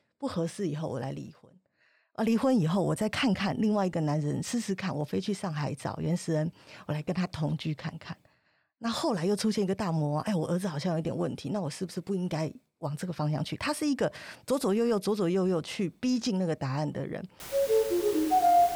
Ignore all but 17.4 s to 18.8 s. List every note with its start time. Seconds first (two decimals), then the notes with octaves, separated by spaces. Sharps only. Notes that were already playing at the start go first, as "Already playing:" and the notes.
17.52 C#5
17.68 A4
17.90 F4
18.02 G#4
18.14 D#4
18.30 F#5
18.42 F5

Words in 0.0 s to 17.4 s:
不合适以后我来离婚。啊，离婚以后我再看看另外一个男人，试试看，我飞去上海找袁石恩，我来跟他同居看看。那后来又出现一个大魔王，哎，我儿子好像有点问题，那我是不是不应该？往这个方向去，他是一个左左右右、左左右右去逼近那个答案的人。